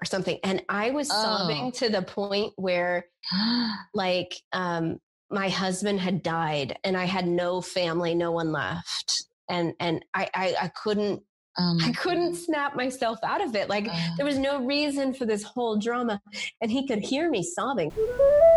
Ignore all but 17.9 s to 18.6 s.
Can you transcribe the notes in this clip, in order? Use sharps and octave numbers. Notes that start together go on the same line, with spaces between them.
A4
B4
C#5
D5
E5